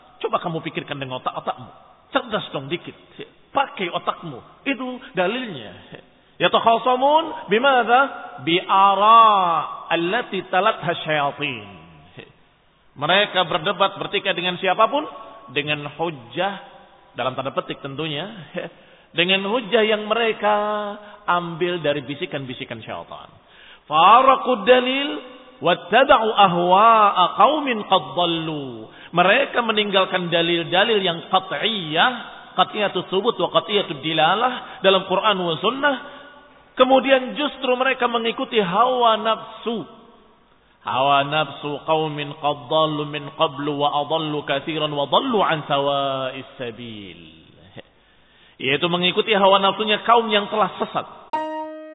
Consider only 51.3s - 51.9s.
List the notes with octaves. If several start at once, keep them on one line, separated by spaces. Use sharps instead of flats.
D#4 A#5